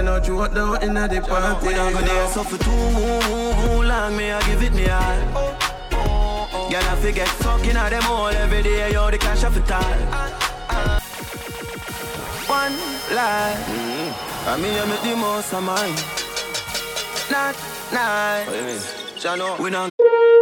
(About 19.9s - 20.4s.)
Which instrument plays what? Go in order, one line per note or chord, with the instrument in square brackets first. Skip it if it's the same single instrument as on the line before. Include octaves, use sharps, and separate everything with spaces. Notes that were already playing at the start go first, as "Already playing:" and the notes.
[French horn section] A#4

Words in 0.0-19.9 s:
And no joke down inna the party. We not go there so for too long Me I give it me all. Girl I forget fucking at them all Every day yo the cash off the tall one life. I mean, I make the most of mine. Not nice. What do you mean? Chano. We not